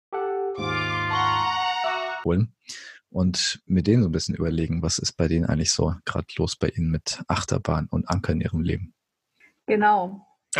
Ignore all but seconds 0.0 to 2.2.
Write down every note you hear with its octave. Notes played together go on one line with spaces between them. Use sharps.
G4 A4 F#5
D#2 G#2 F4 D6
F#5 A5 A#5 C#6 G7
F#4 E5 C#6 D6 E6